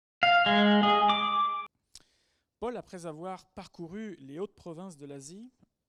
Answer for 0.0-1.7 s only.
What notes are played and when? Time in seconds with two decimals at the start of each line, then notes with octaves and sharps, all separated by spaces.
0.23 F5
0.46 G#3
0.83 G#4
1.09 D6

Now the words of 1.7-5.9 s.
Paul, après avoir parcouru les hautes provinces de l'Asie,